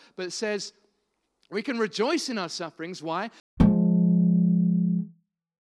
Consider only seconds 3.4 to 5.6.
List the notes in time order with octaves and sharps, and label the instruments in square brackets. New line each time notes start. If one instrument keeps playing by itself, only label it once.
[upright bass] F3 G#3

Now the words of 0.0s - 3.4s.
But it says, we can rejoice in our sufferings. Why?